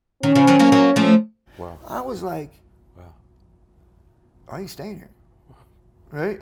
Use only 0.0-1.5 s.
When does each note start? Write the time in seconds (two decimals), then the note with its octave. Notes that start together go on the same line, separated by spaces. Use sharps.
0.23 D#3 C#4
0.35 C#3 F3
0.47 D#3 F#3
0.59 F#3 A#3
0.72 F#3 A#3
0.96 F3 A3